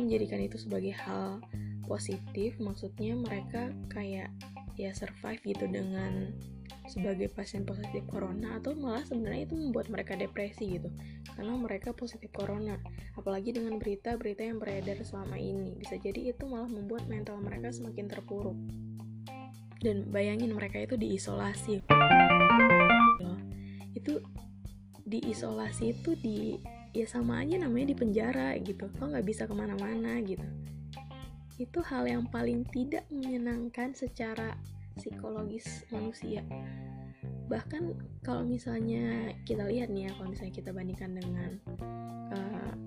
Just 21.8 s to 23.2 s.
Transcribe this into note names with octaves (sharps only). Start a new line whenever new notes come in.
D3 D5
F5
F3 C4 G5
F5
F3 D5
D5
A#3 A#4
C5
F3 C5
D5
A#3 F5
D6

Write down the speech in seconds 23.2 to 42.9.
loh. Itu diisolasi itu di ya sama aja namanya di penjara gitu. Lo nggak bisa ke mana-mana gitu. Itu hal yang paling tidak menyenangkan secara psikologis manusia. Bahkan kalau misalnya kita lihat nih ya kalau misalnya kita bandingkan dengan uh,